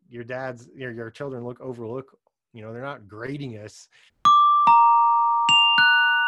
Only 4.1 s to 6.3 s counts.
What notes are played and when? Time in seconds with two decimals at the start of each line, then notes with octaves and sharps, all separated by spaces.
4.25 D6
4.67 A#5
5.49 F7
5.78 F#6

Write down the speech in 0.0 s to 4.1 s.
your dad's, your your children look overlook. You know, they're not grading us